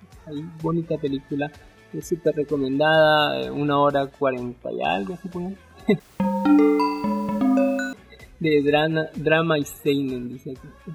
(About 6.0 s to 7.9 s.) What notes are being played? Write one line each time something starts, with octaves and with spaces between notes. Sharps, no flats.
G3
D4
A4
B5
G#3
G#3
C4
C#5
F#6